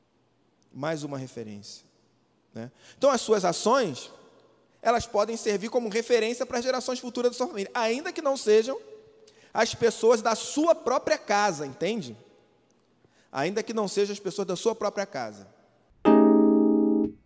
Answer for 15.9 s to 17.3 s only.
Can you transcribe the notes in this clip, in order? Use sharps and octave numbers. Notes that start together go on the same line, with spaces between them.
A3 C#4 D#4 G4 G#4